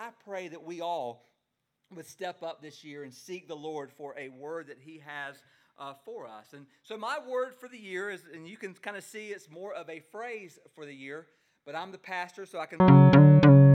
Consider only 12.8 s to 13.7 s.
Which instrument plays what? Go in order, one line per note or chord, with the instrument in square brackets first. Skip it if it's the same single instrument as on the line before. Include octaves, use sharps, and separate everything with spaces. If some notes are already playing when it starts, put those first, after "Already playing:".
Already playing: [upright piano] F#3
[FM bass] C#3
C#3
D3
D3
C#3